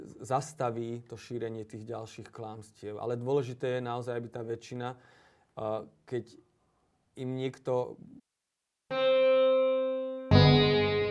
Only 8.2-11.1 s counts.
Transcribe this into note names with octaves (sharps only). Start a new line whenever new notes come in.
C4
G1 G#3 B3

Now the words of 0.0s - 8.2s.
zastaví to šírenie tých ďalších klámstiev. Ale dôležité je naozaj, aby tá väčšina, keď im niekto